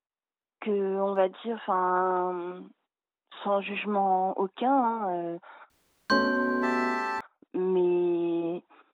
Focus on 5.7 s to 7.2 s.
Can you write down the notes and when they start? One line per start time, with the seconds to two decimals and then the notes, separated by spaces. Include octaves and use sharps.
6.10 B2 A3 C#4 C6 G6
6.62 G4 E5 A5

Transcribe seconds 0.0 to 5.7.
que on va dire, enfin, sans jugement aucun, hein,